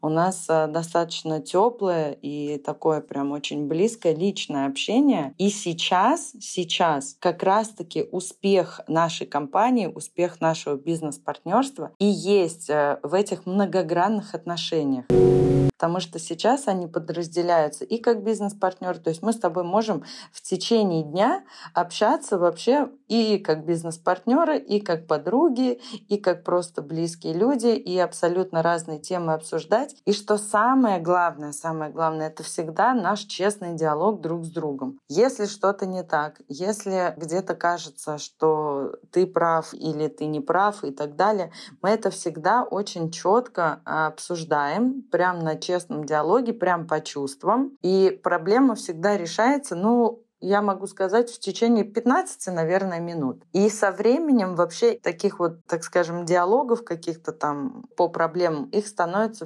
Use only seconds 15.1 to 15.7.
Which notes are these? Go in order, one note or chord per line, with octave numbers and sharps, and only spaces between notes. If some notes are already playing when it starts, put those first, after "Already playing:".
Already playing: C#3 F#3 B3 F#4 A#4
C#3